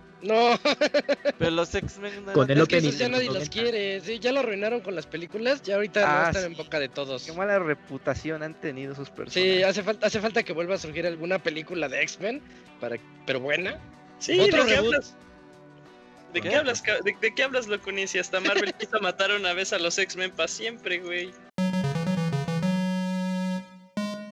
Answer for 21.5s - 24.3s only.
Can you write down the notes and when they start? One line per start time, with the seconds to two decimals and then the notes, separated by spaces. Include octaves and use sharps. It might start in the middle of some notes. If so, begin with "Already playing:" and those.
21.58 F#3
21.73 F#3
21.84 C#3
21.95 E3
22.07 F#3
22.18 E3
22.33 C#3
22.48 E3
22.63 F#3
23.97 G#3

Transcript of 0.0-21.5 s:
No, Pero los X-Men no Con el es que esos ya de nadie los 90. quiere. Sí, ya lo arruinaron con las películas. Ya ahorita Ah, no están sí. en boca de todos. Qué mala reputación han tenido sus personajes. Sí, hace falta, hace falta que vuelva a surgir alguna película de X-Men, para, pero buena. Sí, Otro ¿de qué reboot. hablas? ¿De qué ¿Qué? hablas, de, de qué hablas, Locuni? Si hasta Marvel quiso matar una vez a los X-Men para siempre, güey.